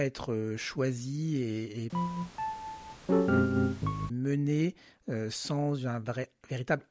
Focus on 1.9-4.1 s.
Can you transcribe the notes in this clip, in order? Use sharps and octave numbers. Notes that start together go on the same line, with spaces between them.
F3 B5
A5
F#3 C#4 G4 A4
F#2 B2 G#3 C4 G4 F6
G#1 C#6